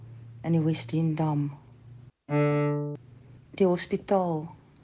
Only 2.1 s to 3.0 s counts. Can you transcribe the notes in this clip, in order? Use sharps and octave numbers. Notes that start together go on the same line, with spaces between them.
D3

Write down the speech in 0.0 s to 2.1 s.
in die Westin dam.